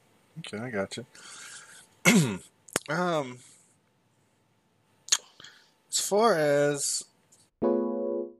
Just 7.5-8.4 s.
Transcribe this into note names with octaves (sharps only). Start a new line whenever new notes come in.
A3 B3 F4 G#4 B4 C#5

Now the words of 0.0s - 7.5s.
Okay, I got you. um, as far as